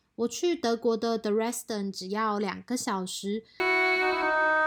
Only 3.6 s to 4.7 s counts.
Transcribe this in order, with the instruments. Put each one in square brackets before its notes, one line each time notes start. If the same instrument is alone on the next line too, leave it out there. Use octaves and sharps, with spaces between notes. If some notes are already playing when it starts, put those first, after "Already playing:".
Already playing: [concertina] E4 [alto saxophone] F#4
[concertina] D#4
E4
D#4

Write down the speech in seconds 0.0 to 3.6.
我去德国的 Dresden 只要两个小时，